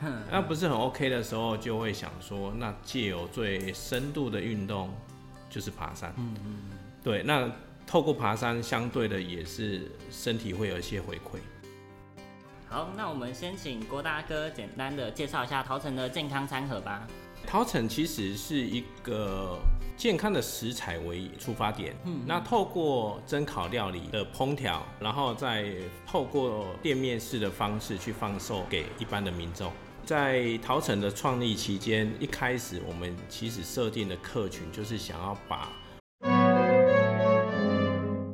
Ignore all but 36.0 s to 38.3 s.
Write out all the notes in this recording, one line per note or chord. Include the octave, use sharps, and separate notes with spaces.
A2 F#3 B3 C#5
C5
A2 F#3 A3 C#5
C#5
G2 E3 G#3 C4 D5